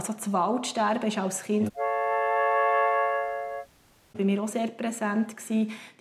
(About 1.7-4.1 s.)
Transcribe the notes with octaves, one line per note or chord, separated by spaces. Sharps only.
A4 C#5 F5